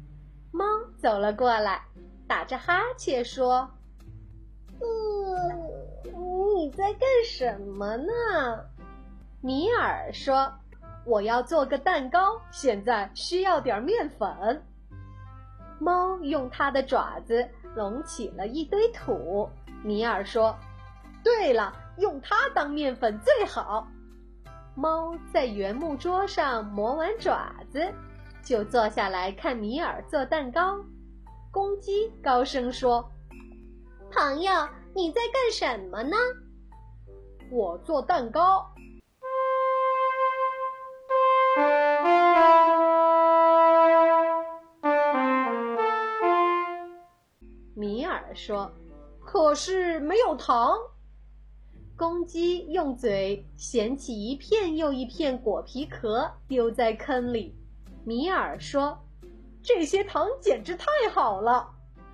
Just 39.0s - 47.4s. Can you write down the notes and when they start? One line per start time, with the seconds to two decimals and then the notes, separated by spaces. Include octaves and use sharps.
39.24 C5
41.10 C5
41.56 D4
42.04 F4
42.35 E4
42.66 E4
44.84 D4
45.14 C4
45.45 A#3
45.77 A4
46.22 F4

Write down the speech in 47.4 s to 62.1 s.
米尔说：“可是没有糖。”公鸡用嘴衔起一片又一片果皮壳，丢在坑里。米尔说：“这些糖简直太好了！”